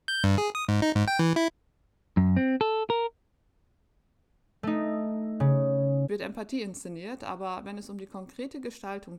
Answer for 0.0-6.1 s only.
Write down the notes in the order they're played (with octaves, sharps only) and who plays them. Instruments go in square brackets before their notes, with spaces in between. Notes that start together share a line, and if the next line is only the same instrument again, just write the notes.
[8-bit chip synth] G6
G2
G#4
D#6
G#2
D#4
G#2
G5
E3
E4
[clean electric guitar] F#2
C4
A4
A#4
[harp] A3 D#4
C#3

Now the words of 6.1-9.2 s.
wird Empathie inszeniert, aber wenn es um die konkrete Gestaltung